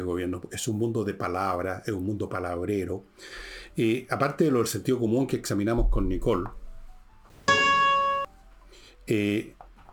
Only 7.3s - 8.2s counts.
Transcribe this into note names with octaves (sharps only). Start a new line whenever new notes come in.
C#5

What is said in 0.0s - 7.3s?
gobierno, es un mundo de palabras, es un mundo palabrero, y aparte de lo del sentido común que examinamos con Nicole,